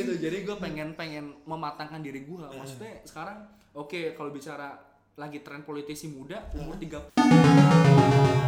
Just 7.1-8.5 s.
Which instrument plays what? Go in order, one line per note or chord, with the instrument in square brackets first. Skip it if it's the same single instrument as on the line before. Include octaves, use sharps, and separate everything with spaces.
[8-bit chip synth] B3 [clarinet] D4
[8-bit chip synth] E3 [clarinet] C#4
[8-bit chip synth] D3 [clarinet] C#4
[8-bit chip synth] F#3
E3
C#3
[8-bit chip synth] B2 [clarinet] C#4
[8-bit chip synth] C#3
[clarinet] C#4
[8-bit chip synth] B2